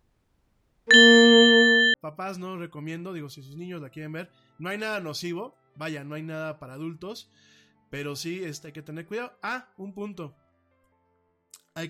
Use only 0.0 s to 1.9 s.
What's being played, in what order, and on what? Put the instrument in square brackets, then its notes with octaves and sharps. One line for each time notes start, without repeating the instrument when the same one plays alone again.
[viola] A#3 [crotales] A6 G7